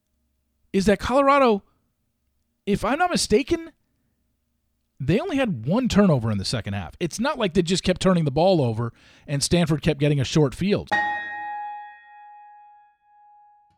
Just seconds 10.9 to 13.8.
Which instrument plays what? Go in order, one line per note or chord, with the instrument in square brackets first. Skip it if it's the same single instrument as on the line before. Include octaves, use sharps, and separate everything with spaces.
[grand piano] G#5 A#6